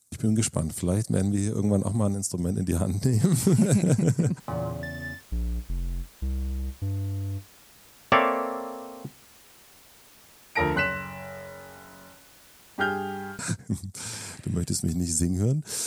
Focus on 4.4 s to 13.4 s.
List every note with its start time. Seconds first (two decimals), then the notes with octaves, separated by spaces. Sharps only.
4.48 E2 A#2 C#3
4.83 A6
5.32 A#1
5.69 F1
6.22 C2
6.82 G2
8.12 A#3 C4 A4 C#5 D5 E5
10.55 D2 F3 A#4 A5 A#6 D7
10.75 F#1 C6 F#6 B6 E7
12.78 G2 G4 G#4 F6 G6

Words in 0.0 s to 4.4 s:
Ich bin gespannt. Vielleicht werden wir hier irgendwann auch mal ein Instrument in die Hand nehmen.